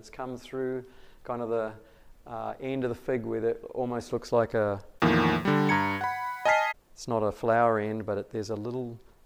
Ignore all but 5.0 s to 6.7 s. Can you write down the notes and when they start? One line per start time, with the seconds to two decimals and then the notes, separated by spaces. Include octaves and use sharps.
5.02 E2 A2 D#3 F3 A#3
5.45 D3 G3
5.69 G2 A#5 G#6 C#7
6.01 F#5 B5
6.45 D#5 G#5 A5 F6 B6 C7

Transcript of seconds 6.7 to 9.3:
it's not a flower end, but it, there's a little